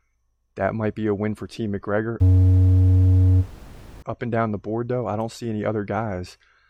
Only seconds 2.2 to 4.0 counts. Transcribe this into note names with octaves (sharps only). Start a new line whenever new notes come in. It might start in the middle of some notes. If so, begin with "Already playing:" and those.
Already playing: F#2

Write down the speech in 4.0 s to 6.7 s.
Up and down the board, though, I don't see any other guys